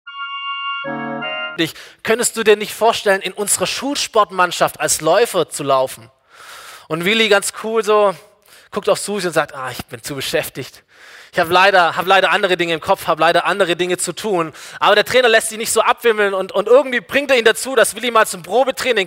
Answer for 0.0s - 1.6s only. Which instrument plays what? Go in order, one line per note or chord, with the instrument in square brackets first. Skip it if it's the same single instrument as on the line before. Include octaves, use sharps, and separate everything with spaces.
[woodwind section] C#6 F6
D3 A#3 C#4 D#4 C#5
D#5 F#5 C6 F6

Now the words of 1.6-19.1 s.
dich. Könntest du dir nicht vorstellen, in unserer Schulsportmannschaft als Läufer zu laufen? Und Willi ganz cool so, guckt auf Susi und sagt, ah, ich bin zu beschäftigt. Ich habe leider, hab leider andere Dinge im Kopf, habe leider andere Dinge zu tun. Aber der Trainer lässt sich nicht so abwimmeln und, und irgendwie bringt er ihn dazu, dass Willi mal zum Probetraining